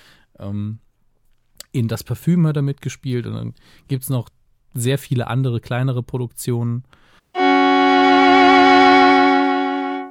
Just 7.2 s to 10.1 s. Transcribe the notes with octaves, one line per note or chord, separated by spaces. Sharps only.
C#4 F#4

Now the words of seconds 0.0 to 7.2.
Ähm, in Das Parfüm hat er mitgespielt und dann gibt es noch sehr viele andere kleinere Produktionen,